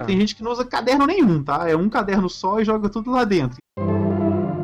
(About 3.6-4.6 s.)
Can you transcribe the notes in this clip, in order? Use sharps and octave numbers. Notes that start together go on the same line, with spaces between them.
G2 E3 C5
A4
F4
E4
F4
D3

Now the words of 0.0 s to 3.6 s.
tem gente que não usa caderno nenhum, tá? É um caderno só e joga tudo lá dentro.